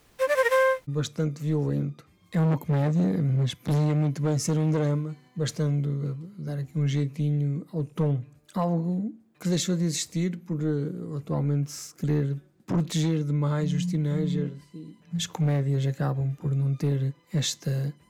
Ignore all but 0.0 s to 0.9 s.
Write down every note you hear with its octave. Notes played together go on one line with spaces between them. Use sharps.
C5
D5
C5
A#4
C5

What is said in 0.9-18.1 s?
bastante violento. É uma comédia, mas podia muito bem ser um drama, bastando dar aqui um jeitinho ao tom. Algo que deixou de existir por uh, atualmente se querer proteger demais os teenagers e as comédias acabam por não ter esta